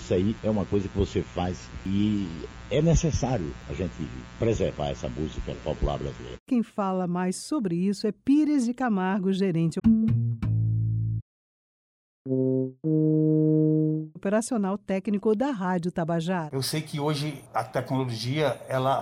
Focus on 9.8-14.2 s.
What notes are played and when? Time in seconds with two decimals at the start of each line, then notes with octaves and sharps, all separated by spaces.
9.84 A3
10.08 A#2
10.42 A1
12.26 C3
12.85 D#3